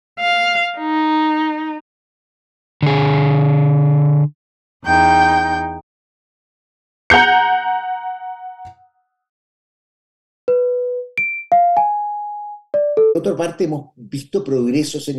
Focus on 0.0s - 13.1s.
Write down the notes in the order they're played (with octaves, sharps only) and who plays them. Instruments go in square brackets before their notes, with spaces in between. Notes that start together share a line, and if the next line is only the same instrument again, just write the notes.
[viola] F5
D#4
[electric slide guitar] D3 G#4
[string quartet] E2 D#4 G5 G6
[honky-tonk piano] F#5 A#5 G6 C#7
[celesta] B4
D7
F5
G#5
D5
A4